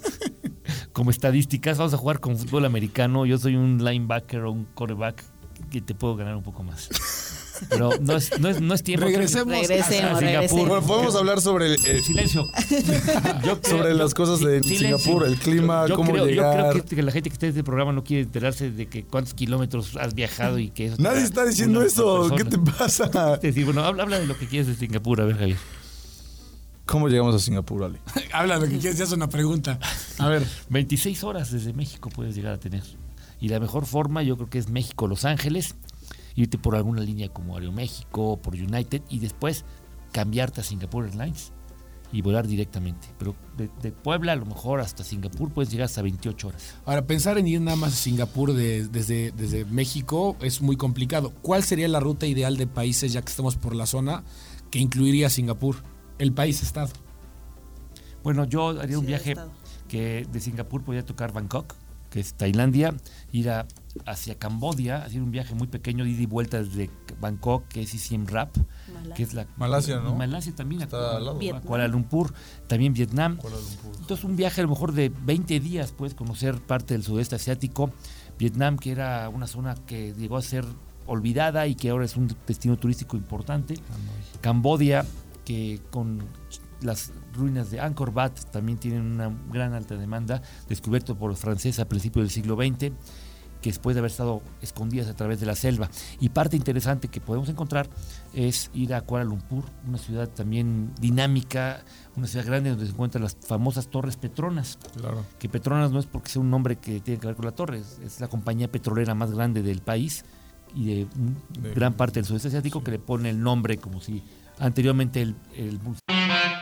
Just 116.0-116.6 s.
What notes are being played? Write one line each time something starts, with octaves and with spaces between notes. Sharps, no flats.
F#3
F3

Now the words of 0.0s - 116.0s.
como estadísticas. Vamos a jugar con fútbol americano. Yo soy un linebacker o un quarterback que te puedo ganar un poco más. Pero no es, no es, no es tiempo. Regresemos. Regresemos, a Singapur. regresemos. Bueno, podemos hablar sobre el, eh, Silencio. Yo creo- Sobre las cosas de Singapur, el clima, yo cómo creo, llegar. Yo creo que, que la gente que está en este programa no quiere enterarse de que cuántos kilómetros has viajado y que eso. Nadie está diciendo eso. ¿Qué te pasa? Es decir, bueno, habla, habla de lo que quieres de Singapur, a ver, Javier. ¿Cómo llegamos a Singapur, Ale? Habla lo que quieras, ya es una pregunta. A ver, 26 horas desde México puedes llegar a tener. Y la mejor forma yo creo que es México-Los Ángeles, irte por alguna línea como Aeroméxico, por United y después cambiarte a Singapore Airlines y volar directamente. Pero de, de Puebla a lo mejor hasta Singapur puedes llegar hasta 28 horas. ahora pensar en ir nada más a Singapur de- desde, desde México es muy complicado. ¿Cuál sería la ruta ideal de países, ya que estamos por la zona, que incluiría Singapur? El país-estado. Bueno, yo haría un Sí, viaje estado. que de Singapur podía tocar Bangkok, que es Tailandia, ir a hacia Cambodia, hacer un viaje muy pequeño ida y vuelta desde Bangkok, que es Siem Rap, Malasia. que es la Malasia, ¿no? Malasia también, a- Está al lado. Kuala Lumpur, también Vietnam. Kuala Lumpur. Entonces un viaje a lo mejor de 20 días, puedes conocer parte del sudeste asiático, Vietnam, que era una zona que llegó a ser olvidada y que ahora es un destino turístico importante, Cambodia, que con las ruinas de Angkor Wat también tienen una gran alta demanda, descubierto por los franceses a principios del siglo XX, que después de haber estado escondidas a través de la selva. Y parte interesante que podemos encontrar es ir a Kuala Lumpur, una ciudad también dinámica, una ciudad grande donde se encuentran las famosas Torres Petronas Claro. que Petronas no es porque sea un nombre que tiene que ver con la torre, es, la compañía petrolera más grande del país y de, mm, De- gran parte del sudeste asiático que le pone el nombre como si anteriormente el, el